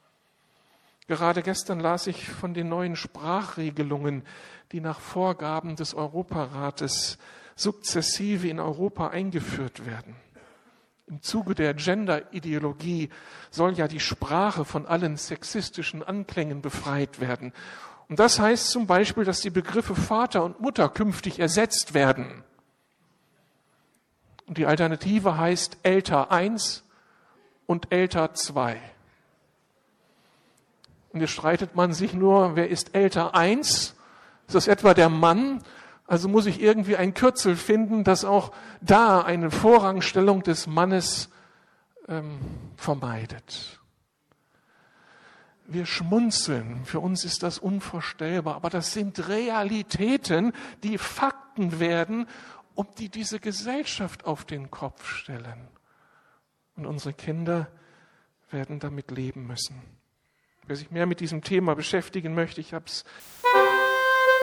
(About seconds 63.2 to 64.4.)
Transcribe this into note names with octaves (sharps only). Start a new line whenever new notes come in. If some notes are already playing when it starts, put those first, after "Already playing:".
B4
G4 C5
C5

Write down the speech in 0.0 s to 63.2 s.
Gerade gestern las ich von den neuen Sprachregelungen, die nach Vorgaben des Europarates sukzessive in Europa eingeführt werden. Im Zuge der Gender-Ideologie soll ja die Sprache von allen sexistischen Anklängen befreit werden. Und das heißt zum Beispiel, dass die Begriffe Vater und Mutter künftig ersetzt werden. Und die Alternative heißt älter eins und älter zwei. Und jetzt streitet man sich nur, wer ist älter eins? Ist das etwa der Mann also muss ich irgendwie ein Kürzel finden, das auch da eine Vorrangstellung des Mannes ähm, vermeidet. Wir schmunzeln, für uns ist das unvorstellbar, aber das sind Realitäten, die Fakten werden und die diese Gesellschaft auf den Kopf stellen. Und unsere Kinder werden damit leben müssen. Wer sich mehr mit diesem Thema beschäftigen möchte, ich habe es